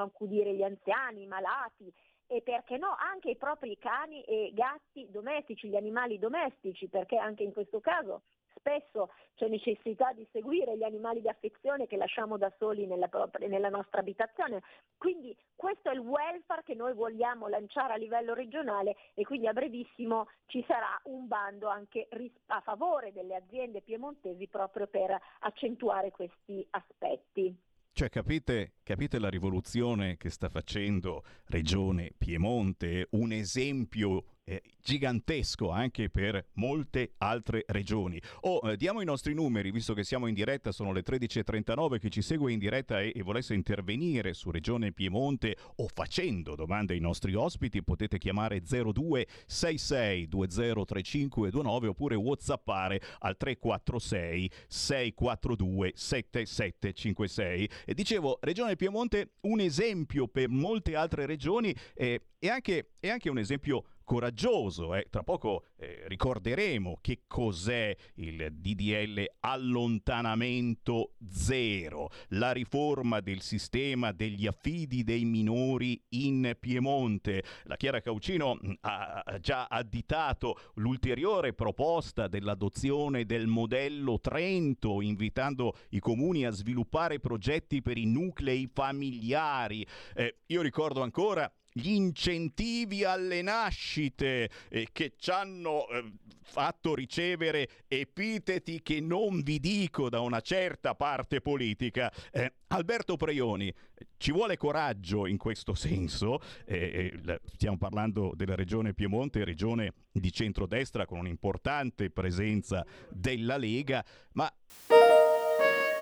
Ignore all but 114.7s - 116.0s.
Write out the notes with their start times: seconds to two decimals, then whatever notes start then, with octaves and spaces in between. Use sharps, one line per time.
114.91 A#4 D#5
115.01 F5
115.11 D#5
115.61 C#5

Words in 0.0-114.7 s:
accudire gli anziani, i malati, e perché no anche i propri cani e gatti domestici, gli animali domestici, perché anche in questo caso spesso c'è necessità di seguire gli animali di affezione che lasciamo da soli nella, propria- nella nostra abitazione. Quindi questo è il welfare che noi vogliamo lanciare a livello regionale e quindi a brevissimo ci sarà un bando anche a favore delle aziende piemontesi proprio per accentuare questi aspetti. Cioè, capite, capite la rivoluzione che sta facendo Regione Piemonte? Un esempio eh, gigantesco anche per molte altre regioni. Oh, eh, diamo i nostri numeri, visto che siamo in diretta, sono le 13.39, chi ci segue in diretta e, e volesse intervenire su Regione Piemonte o facendo domande ai nostri ospiti, potete chiamare 0266 203529 oppure whatsappare al 346 642 7756. E dicevo, Regione Piemonte un esempio per molte altre regioni eh, e, anche, e anche un esempio coraggioso. eh. Tra poco eh, ricorderemo che cos'è il DDL allontanamento zero, la riforma del sistema degli affidi dei minori in Piemonte. La Chiara Caucino ha ha già additato l'ulteriore proposta dell'adozione del modello Trento, invitando i comuni a sviluppare progetti per i nuclei familiari. Eh, io ricordo ancora gli incentivi alle nascite eh, che ci hanno eh, fatto ricevere epiteti che non vi dico da una certa parte politica. Eh, Alberto Preioni, ci vuole coraggio in questo senso, eh, eh, stiamo parlando della regione Piemonte, regione di centrodestra con un'importante presenza della Lega, ma